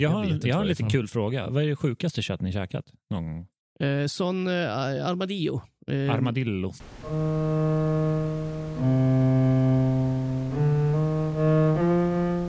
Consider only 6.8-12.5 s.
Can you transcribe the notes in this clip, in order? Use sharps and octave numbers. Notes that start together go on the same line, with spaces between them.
D#3
C3
D3
D#3
D#3
F3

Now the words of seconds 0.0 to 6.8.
Jag har, jag har en för kul fråga. Vad är det sjukaste kött ni käkat? Någon gång? Eh, sån eh, armadillo. Eh, Armadillo.